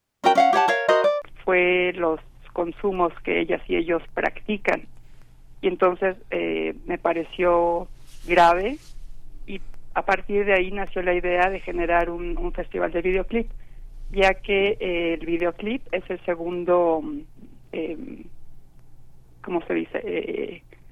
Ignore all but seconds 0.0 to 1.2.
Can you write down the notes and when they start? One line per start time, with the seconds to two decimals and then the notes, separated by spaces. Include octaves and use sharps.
0.24 C#4 F#4 A#4 G5
0.35 C#4 F5 F#5
0.53 G4 C#5 F#5 A5
0.68 A#4 C#5 F5
0.88 F#4 A#4 C5 D#5
1.04 D5